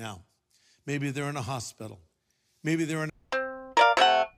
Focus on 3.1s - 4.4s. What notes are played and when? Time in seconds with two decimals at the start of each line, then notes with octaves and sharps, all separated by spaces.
3.32 C4
3.77 A#4 D5 F5
3.97 C3 A3 E5 F#5